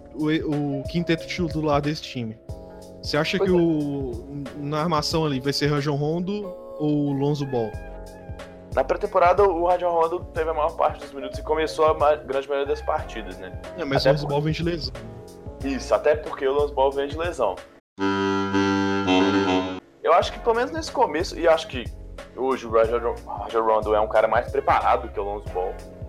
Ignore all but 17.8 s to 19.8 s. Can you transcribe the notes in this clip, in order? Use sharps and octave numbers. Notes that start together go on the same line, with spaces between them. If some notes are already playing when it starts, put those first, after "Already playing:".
G2
G2
F#2
G2
G2
F#2